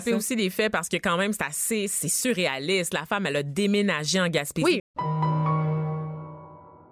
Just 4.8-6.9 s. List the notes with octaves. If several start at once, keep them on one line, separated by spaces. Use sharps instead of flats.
D#3 B5
B5
C#6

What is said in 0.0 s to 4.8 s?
rappeler aussi des faits parce que quand même c'est assez c'est surréaliste. La femme elle a déménagé en Gaspésie Oui.